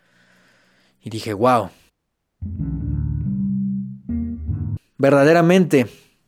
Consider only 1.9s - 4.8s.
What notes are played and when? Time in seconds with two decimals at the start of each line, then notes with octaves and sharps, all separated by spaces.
2.42 F2 G#3
2.59 B1 D3 E3 C#4
2.78 A1 D2 A3 D4
3.23 C3 G3
4.09 D#2 A#3
4.48 F2 G#2 D3 A#3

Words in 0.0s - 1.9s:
Y dije, wow,